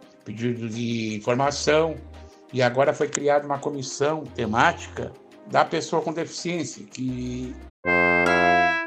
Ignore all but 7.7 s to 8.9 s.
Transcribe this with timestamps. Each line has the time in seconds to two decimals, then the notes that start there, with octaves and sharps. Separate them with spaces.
7.86 F2 C5
8.26 E4 F5